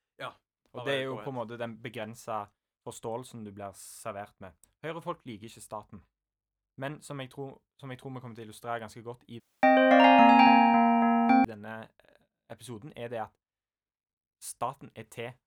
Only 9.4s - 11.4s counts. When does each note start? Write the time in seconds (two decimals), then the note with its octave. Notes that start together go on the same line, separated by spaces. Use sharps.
9.63 C4 D#5 G5
9.77 C5
9.91 C4 D5 F5
10.00 A#5
10.04 F5 G#5
10.19 A#3 A#5
10.29 G#5
10.39 G5 A#5
10.47 A#3
10.74 A#3
11.02 A#3
11.29 C4 G5